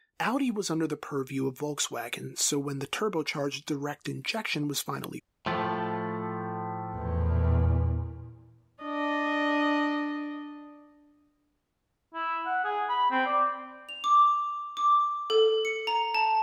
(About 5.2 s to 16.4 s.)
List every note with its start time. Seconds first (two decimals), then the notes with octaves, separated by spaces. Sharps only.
5.46 A2 F3 A3
6.95 E2 A#2
8.83 D4 D#5
12.14 E4
12.46 F#5
12.64 G#4
12.89 B5
13.11 C4
13.26 D5
13.89 F7
14.04 D6
14.77 D6
15.30 A4
15.65 C#7
15.87 A#5
16.15 A5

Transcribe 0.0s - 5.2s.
Audi was under the purview of Volkswagen, so when the turbocharged direct injection was finally